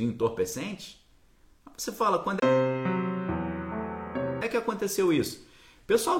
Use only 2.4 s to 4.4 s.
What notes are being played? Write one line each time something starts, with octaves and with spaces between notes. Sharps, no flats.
C3 C5
F#3
E2
A3
C3 C#5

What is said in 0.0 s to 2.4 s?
entorpecentes? Você fala, quando